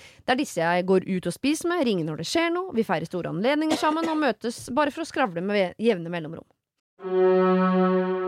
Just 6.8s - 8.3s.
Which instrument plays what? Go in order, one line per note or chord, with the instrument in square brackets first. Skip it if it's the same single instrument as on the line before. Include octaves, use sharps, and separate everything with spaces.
[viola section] F#3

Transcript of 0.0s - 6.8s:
Det er disse jeg går ut og spiser med, ringer når det skjer noe, vi feirer store anledninger sammen og møtes bare for å skravle med jevne mellomrom.